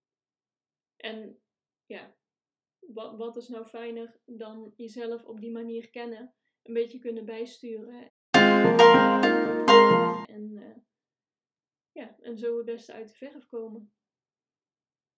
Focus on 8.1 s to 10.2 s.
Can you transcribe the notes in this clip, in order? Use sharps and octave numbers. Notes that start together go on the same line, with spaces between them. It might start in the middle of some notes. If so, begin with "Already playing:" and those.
G#3 C4 F4
F3 A#3
A#4 F5 C6
G#3 C4
A#3 D#4 F4
A#3 D#4
G#3 C4 A#4 F5 C6
F3 A#3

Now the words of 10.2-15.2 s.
en, uh, ja, en zo het beste uit de verf komen